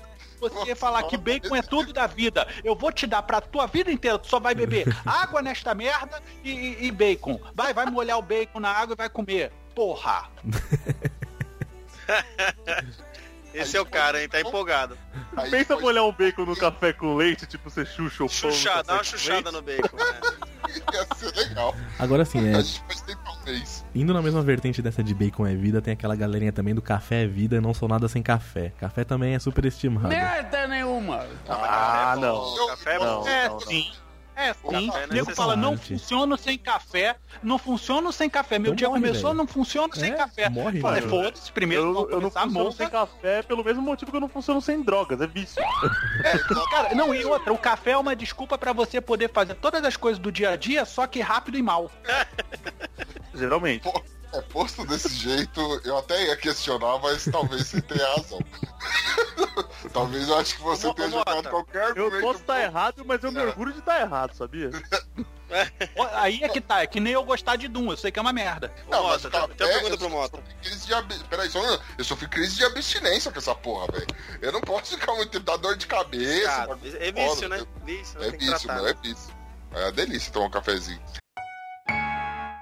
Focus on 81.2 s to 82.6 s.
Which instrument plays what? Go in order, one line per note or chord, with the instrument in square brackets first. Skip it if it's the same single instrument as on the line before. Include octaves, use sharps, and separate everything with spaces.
[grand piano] F#5
[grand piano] D2 [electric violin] G#5 [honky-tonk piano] C#7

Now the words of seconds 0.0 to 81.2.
Você falar que bacon é tudo da vida. Eu vou te dar pra tua vida inteira. Tu só vai beber água nesta merda e, e- e bacon. Vai, vai molhar o bacon na água e vai comer. Porra! Esse é o cara, hein? Tá empolgado. Aí Pensa foi- molhar um bacon no café com leite, tipo você chucha o pão. Chuchada, dá uma chuchada leite. no bacon. né? Ia ser legal. Agora sim, A é. gente faz tempo um mês. Indo na mesma vertente dessa de bacon é vida, tem aquela galerinha também do café é vida, eu não sou nada sem café. Café também é superestimado. Ah, não. O café é Não. bom. É sim. É sim. café é O nego fala, não funciona sem café. Não funciona sem café. Meu Então dia morre, começou, velho. não funciona sem É, café. morre, Falei, foda-se, primeiro Eu, eu não funciono morra. sem café pelo mesmo motivo que eu não funciono sem drogas, é vício. Cara, não, e outra, o café é uma desculpa pra você poder fazer todas as coisas do dia a dia, só que rápido e mal. Geralmente. Pô, é, posto desse jeito, eu até ia questionar, mas talvez você tenha razão. talvez eu acho que você Ô, tenha jogado Mota, qualquer Eu posso estar errado, mas eu me orgulho de estar errado, sabia? Aí é que tá, é que nem eu gostar de Doom, eu sei que é uma merda. Não, mas Mota, o tem café, tem uma pergunta eu pro Mota. sofri crise de ab- Peraí, só eu sofri crise de abstinência com essa porra, velho. Eu não posso ficar muito tempo, dá dor de cabeça. Bagulho é vício, né? Vício, É tem que vício, não é vício. É uma delícia tomar um cafezinho.